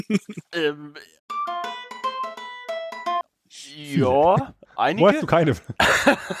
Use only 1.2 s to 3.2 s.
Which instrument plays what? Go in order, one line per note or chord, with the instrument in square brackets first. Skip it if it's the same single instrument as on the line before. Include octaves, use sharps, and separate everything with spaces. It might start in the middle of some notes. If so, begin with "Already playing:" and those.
[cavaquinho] D6
F4
B4
B5
C5
E5
B4
E5
B5
F4